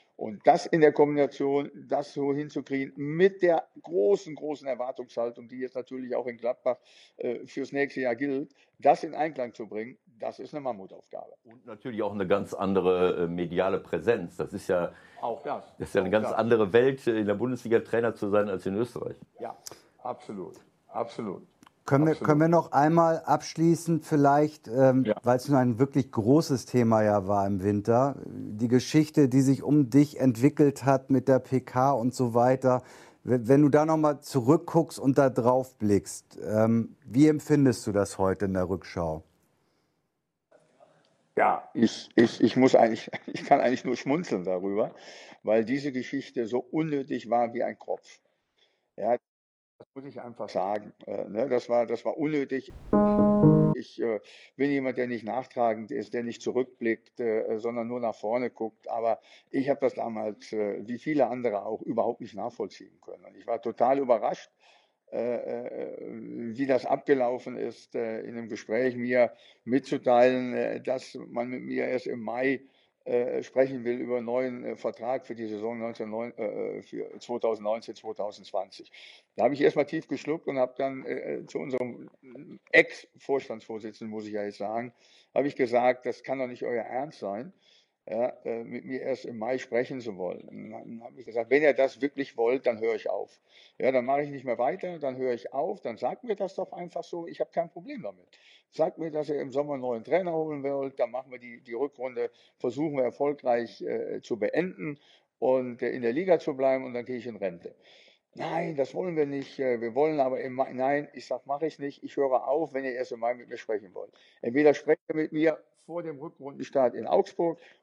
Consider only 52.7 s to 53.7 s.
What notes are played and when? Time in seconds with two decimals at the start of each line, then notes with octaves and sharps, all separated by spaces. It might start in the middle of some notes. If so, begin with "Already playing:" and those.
52.93 G#3
53.18 G#3
53.43 D#3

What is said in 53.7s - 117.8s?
Ich äh, bin jemand, der nicht nachtragend ist, der nicht zurückblickt, äh, sondern nur nach vorne guckt. Aber ich habe das damals, äh, wie viele andere auch, überhaupt nicht nachvollziehen können. Und ich war total überrascht, äh, äh, wie das abgelaufen ist, in einem Gespräch mir mitzuteilen, dass man mit mir erst im Mai äh, sprechen will über einen neuen äh, Vertrag für die Saison 19, äh, für 2019, 2020. Da habe ich erstmal tief geschluckt und habe dann äh, zu unserem Ex-Vorstandsvorsitzenden, muss ich ja jetzt sagen, habe ich gesagt, das kann doch nicht euer Ernst sein, ja, äh, mit mir erst im Mai sprechen zu wollen. dann habe ich gesagt, wenn ihr das wirklich wollt, dann höre ich auf. Ja, dann mache ich nicht mehr weiter, dann höre ich auf, dann sagt mir das doch einfach so, ich habe kein Problem damit. Sagt mir, dass ihr im Sommer einen neuen Trainer holen wollt, dann machen wir die, die Rückrunde, versuchen wir erfolgreich äh, zu beenden und äh, in der Liga zu bleiben und dann gehe ich in Rente. Nein, das wollen wir nicht. Äh, wir wollen aber im Mai, nein, ich sage, mache ich nicht. Ich höre auf, wenn ihr erst im Mai mit mir sprechen wollt. Entweder sprecht ihr mit mir vor dem Rückrundenstart in Augsburg